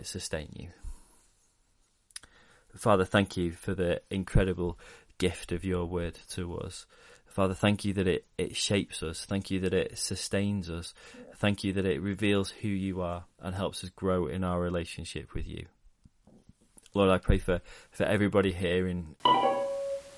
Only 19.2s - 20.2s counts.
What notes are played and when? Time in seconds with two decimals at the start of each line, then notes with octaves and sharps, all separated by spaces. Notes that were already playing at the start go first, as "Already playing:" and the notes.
19.25 B5
19.34 G5
19.43 C#5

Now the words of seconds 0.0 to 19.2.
it sustain you. Father, thank you for the incredible gift of your word to us. Father, thank you that it, it shapes us. Thank you that it sustains us. Thank you that it reveals who you are and helps us grow in our relationship with you. Lord, I pray for, for everybody hearing